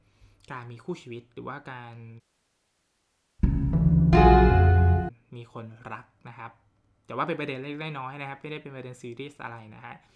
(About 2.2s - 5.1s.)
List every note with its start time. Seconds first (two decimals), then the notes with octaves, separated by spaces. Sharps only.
3.43 C#3
3.73 D2 E3
4.13 A#1 A#2 F#3 F4 F#4 G#4
4.50 F2